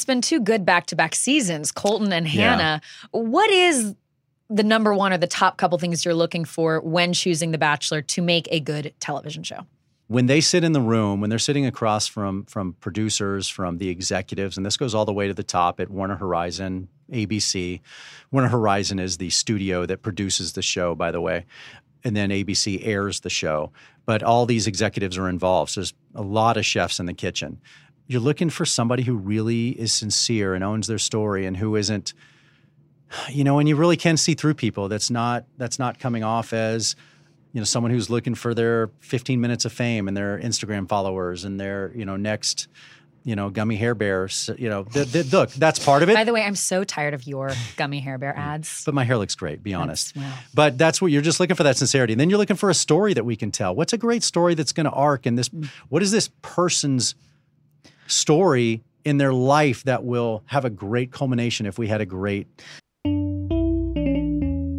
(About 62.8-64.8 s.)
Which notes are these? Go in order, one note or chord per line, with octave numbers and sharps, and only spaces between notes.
F#2 D4
B1 E4
E3 D4
C#4
D4
E2 C#4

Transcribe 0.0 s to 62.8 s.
been two good back to back seasons, Colton and Yeah. Hannah. What is the number one or the top couple things you're looking for when choosing The Bachelor to make a good television show? when they sit in the room, when they're sitting across from from producers, from the executives, and this goes all the way to the top at Warner Horizon, ABC. Warner Horizon is the studio that produces the show, by the way, and then ABC airs the show. But all these executives are involved. So there's a lot of chefs in the kitchen. You're looking for somebody who really is sincere and owns their story, and who isn't you know, and you really can see through people. That's not that's not coming off as you know someone who's looking for their 15 minutes of fame and their Instagram followers and their you know next you know, gummy hair bears. You know, th- th- look, that's part of it. By the way, I'm so tired of your gummy hair bear mm. ads. but my hair looks great, be honest. wow. But that's what you're just looking for that sincerity. And then you're looking for a story that we can tell. What's a great story that's going to arc in this? Mm. What is this person's story in their life that will have a great culmination if we had a great